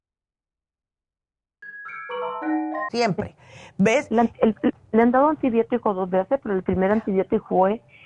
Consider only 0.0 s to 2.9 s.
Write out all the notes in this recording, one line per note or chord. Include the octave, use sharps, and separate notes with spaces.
G#6
E6 F6 G6 G#6 C#7 D7
B4 A#5 C#6 D6 D7 F#7
E5 A5 A#5 C6 E6
D#4 D5 F#5 F#6 A#6 D7
D#5 F5 G5 C6 A#6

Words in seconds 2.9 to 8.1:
siempre. Ves le, han dado antibiótico dos veces pero el primer antibiótico fue